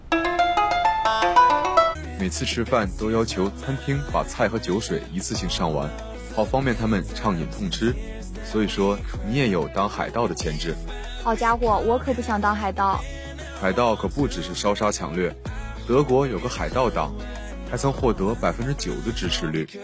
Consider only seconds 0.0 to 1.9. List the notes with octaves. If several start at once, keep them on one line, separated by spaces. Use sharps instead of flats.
E4
F4
F5
G#4
F5
A5
A3
F3
B4
D4
F#4
E5